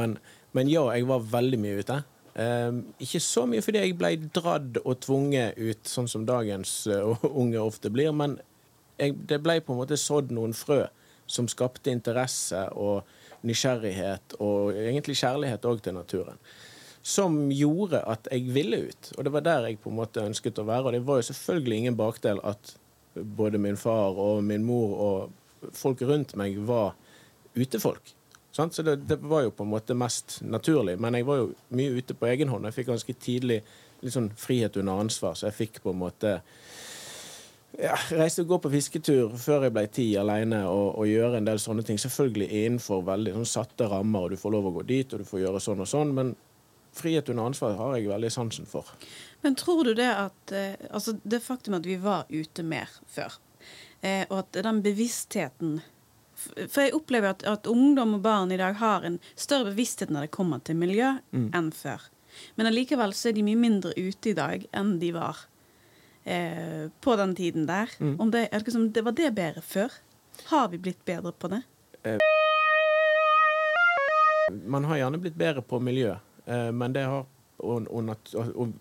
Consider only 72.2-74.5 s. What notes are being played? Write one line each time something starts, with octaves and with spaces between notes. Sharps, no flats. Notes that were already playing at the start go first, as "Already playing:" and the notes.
Already playing: D#5
F5
C#5
D#5